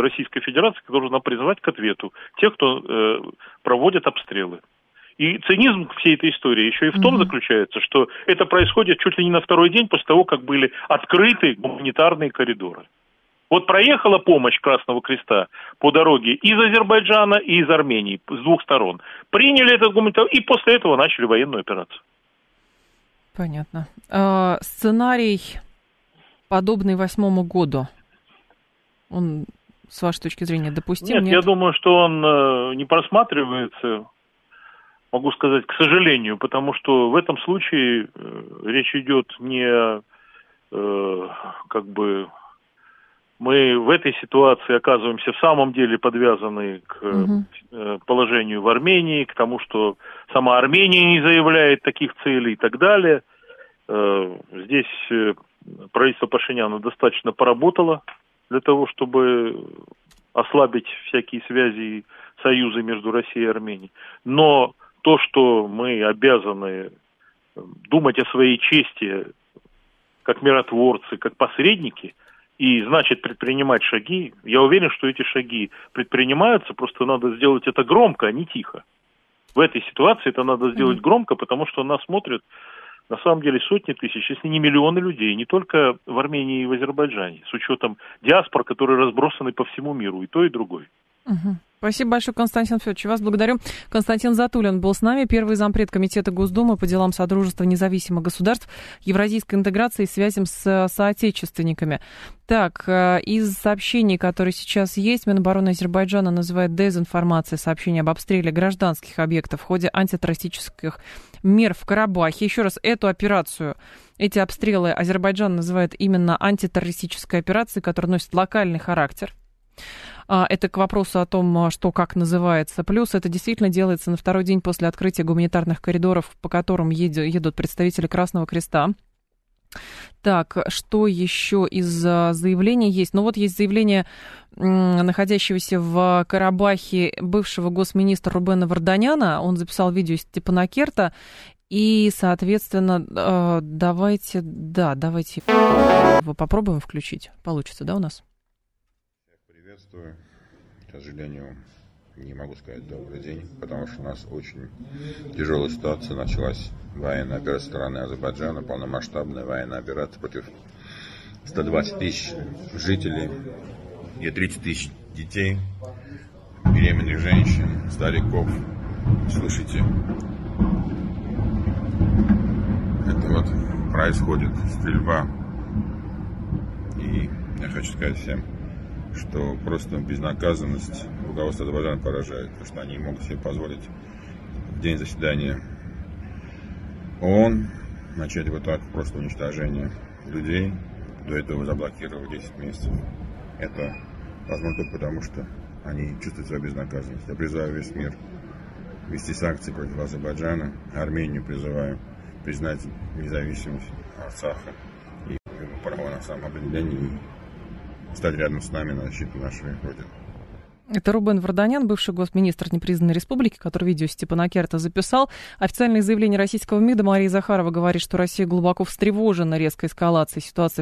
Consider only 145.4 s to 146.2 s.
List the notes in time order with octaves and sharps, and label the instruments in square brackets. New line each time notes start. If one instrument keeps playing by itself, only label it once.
[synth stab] A3 [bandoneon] B3
[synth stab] C#2
[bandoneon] C#4
[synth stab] F#3
[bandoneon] E4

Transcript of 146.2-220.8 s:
его попробуем включить. Получится, да, у нас? Приветствую сожалению, не могу сказать добрый день, потому что у нас очень тяжелая ситуация. Началась военная операция стороны Азербайджана, полномасштабная военная операция против 120 тысяч жителей и 30 тысяч детей, беременных женщин, стариков. Слышите, это вот происходит стрельба. И я хочу сказать всем, что просто безнаказанность руководства Азербайджана поражает, потому что они могут себе позволить в день заседания ООН начать вот так просто уничтожение людей. До этого заблокировали 10 месяцев. Это возможно только потому, что они чувствуют свою безнаказанность. Я призываю весь мир вести санкции против Азербайджана. Армению призываю признать независимость Арцаха и право на самоопределение стать рядом с нами на защиту нашей Родины. Это Рубен Варданян, бывший госминистр непризнанной республики, который видео Степана Керта записал. Официальное заявление российского МИДа Мария Захарова говорит, что Россия глубоко встревожена резкой эскалацией ситуации